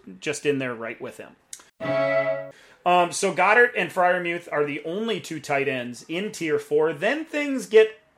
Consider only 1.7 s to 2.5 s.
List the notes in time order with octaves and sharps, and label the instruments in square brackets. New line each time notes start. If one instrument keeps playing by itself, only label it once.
[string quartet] C#3 C#4 [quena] E5